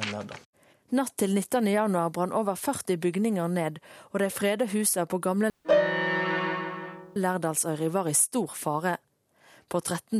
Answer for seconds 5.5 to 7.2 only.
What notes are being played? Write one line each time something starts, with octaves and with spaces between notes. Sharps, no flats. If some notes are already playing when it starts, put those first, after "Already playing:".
E3 F#3 C5 D5 D#5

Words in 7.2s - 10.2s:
Lærdalsøyri var i stor fare. På 13